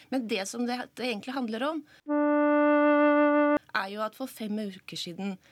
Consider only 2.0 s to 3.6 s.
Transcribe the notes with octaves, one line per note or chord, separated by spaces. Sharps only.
D4